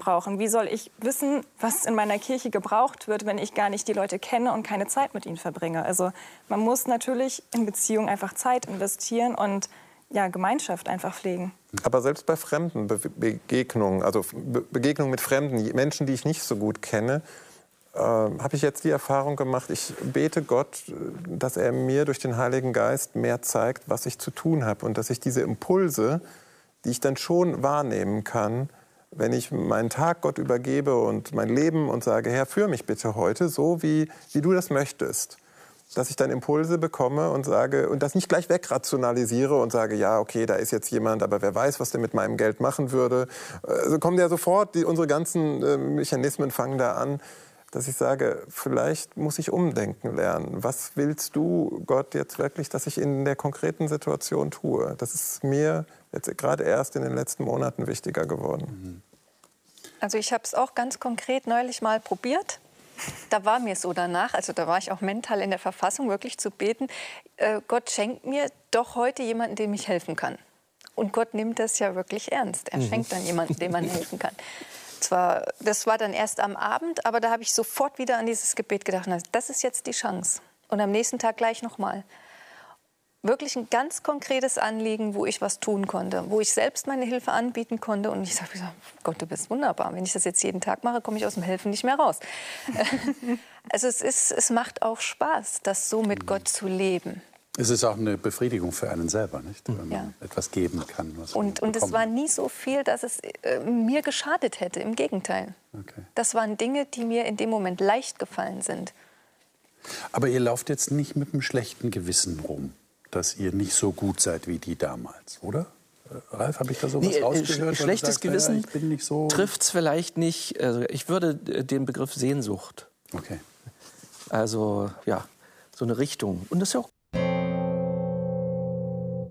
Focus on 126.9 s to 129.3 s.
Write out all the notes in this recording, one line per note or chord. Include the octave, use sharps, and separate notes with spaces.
F2 B2 C4 C#5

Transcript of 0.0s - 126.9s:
brauchen. Wie soll ich wissen, was in meiner Kirche gebraucht wird, wenn ich gar nicht die Leute kenne und keine Zeit mit ihnen verbringe? Also man muss natürlich in Beziehungen einfach Zeit investieren und ja, Gemeinschaft einfach pflegen. Aber selbst bei fremden Be Begegnungen, also Be Begegnungen mit Fremden, Menschen, die ich nicht so gut kenne, äh, habe ich jetzt die Erfahrung gemacht, ich bete Gott, dass er mir durch den Heiligen Geist mehr zeigt, was ich zu tun habe und dass ich diese Impulse, die ich dann schon wahrnehmen kann, wenn ich meinen Tag Gott übergebe und mein Leben und sage, Herr, führ mich bitte heute so, wie, wie du das möchtest. Dass ich dann Impulse bekomme und sage, und das nicht gleich wegrationalisiere und sage, ja, okay, da ist jetzt jemand, aber wer weiß, was der mit meinem Geld machen würde. Also kommen ja sofort, die, unsere ganzen äh, Mechanismen fangen da an dass ich sage, vielleicht muss ich umdenken lernen. Was willst du, Gott, jetzt wirklich, dass ich in der konkreten Situation tue? Das ist mir jetzt gerade erst in den letzten Monaten wichtiger geworden. Also ich habe es auch ganz konkret neulich mal probiert. Da war mir so danach, also da war ich auch mental in der Verfassung, wirklich zu beten, äh, Gott schenkt mir doch heute jemanden, dem ich helfen kann. Und Gott nimmt das ja wirklich ernst. Er mhm. schenkt dann jemanden, dem man helfen kann zwar, das war dann erst am Abend, aber da habe ich sofort wieder an dieses Gebet gedacht. Das ist jetzt die Chance. Und am nächsten Tag gleich nochmal. Wirklich ein ganz konkretes Anliegen, wo ich was tun konnte, wo ich selbst meine Hilfe anbieten konnte. Und ich sage, Gott, du bist wunderbar. Wenn ich das jetzt jeden Tag mache, komme ich aus dem Helfen nicht mehr raus. also es, ist, es macht auch Spaß, das so mit Gott zu leben. Es ist auch eine Befriedigung für einen selber, nicht? wenn man ja. etwas geben kann. und und es war nie so viel, dass es äh, mir geschadet hätte. Im Gegenteil. Okay. Das waren Dinge, die mir in dem Moment leicht gefallen sind. Aber ihr lauft jetzt nicht mit einem schlechten Gewissen rum, dass ihr nicht so gut seid wie die damals, oder? Äh, Ralf, habe ich da sowas nee, äh, rausgehört? Schlechtes sagst, Gewissen ja, so trifft es vielleicht nicht. Also ich würde äh, den Begriff Sehnsucht. Okay. Also ja, so eine Richtung. Und das ist ja auch